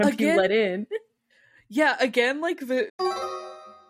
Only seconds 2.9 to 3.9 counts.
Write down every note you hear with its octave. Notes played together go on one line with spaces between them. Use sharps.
F#4
G5
E5
C5
D#5